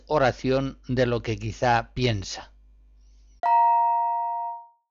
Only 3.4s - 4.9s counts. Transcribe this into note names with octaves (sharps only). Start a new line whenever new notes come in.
F5 A#5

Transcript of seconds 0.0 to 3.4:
oración de lo que quizá piensa.